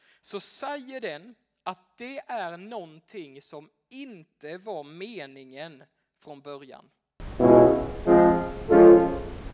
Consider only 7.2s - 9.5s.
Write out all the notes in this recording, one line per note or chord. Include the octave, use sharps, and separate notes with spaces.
C#2 B2 G#3 C#4 E4
F3 G#3 C4
F3 G#3 C#4 F4 A4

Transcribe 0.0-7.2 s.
så säger den att det är någonting som inte var meningen från början.